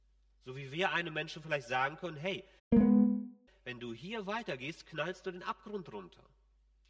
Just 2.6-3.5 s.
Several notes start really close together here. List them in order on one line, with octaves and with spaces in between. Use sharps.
A#3 G#3 B3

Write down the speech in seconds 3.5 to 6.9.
wenn du hier weitergehst, knallst du den Abgrund runter.